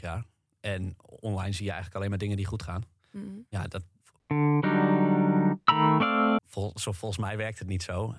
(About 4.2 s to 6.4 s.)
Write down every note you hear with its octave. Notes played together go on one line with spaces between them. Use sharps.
D3
D3 F#3 G3 D4 D#4
D#3 A3 A#5 B5 E6
A3 C4 D5 F5 E6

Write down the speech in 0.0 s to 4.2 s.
jaar. En online zie je eigenlijk alleen maar dingen die goed gaan. Mhm. Ja, dat,